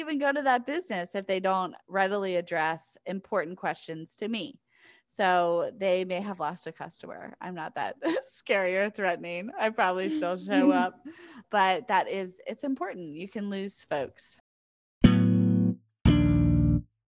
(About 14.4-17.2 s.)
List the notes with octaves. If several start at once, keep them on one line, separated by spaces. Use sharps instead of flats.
A2 F#3 B3
A#1 D#2 F3 D4